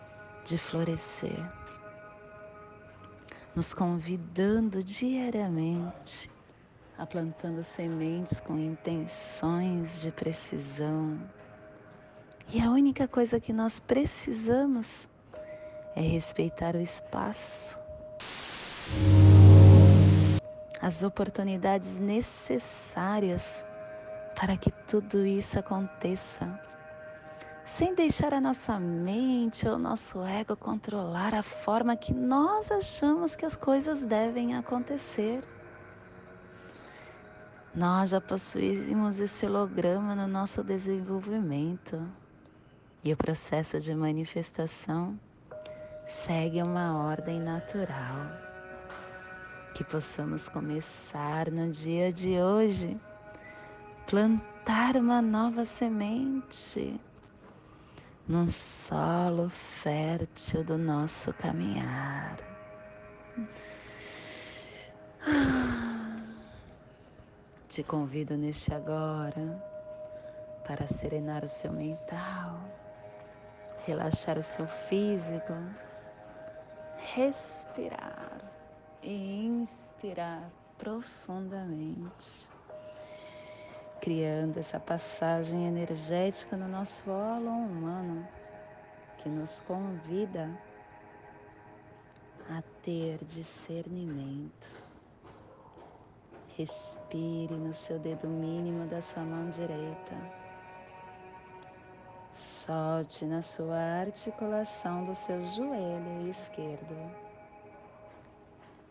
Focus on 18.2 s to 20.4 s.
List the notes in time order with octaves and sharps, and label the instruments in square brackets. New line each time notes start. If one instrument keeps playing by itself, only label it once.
[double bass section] G1 D#2